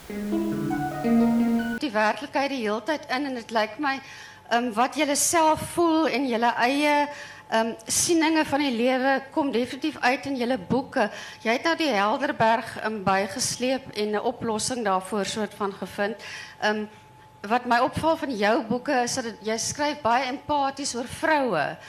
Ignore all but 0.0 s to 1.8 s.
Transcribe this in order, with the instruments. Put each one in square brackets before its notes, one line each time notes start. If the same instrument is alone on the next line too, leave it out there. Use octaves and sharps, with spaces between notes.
[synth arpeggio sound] G#3
E4
D3
F#5
D#5
A#3
A#4
A#3
F#6